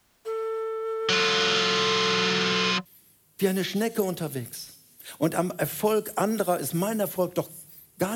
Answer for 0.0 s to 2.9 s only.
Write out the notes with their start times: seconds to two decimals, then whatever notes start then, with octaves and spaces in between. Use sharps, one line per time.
0.25 A4
1.09 F#3 F4